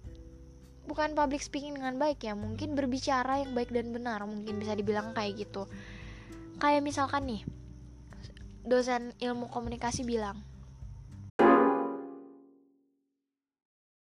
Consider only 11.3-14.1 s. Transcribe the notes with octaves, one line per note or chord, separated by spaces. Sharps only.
A#3 C#4 F4 G4 G#4 B4